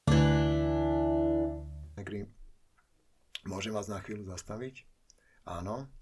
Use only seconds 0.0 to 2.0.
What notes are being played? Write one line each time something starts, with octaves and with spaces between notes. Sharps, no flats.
D2 E3 D4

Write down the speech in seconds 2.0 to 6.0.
Egri, môžem vás na chvíľu zastaviť? Áno,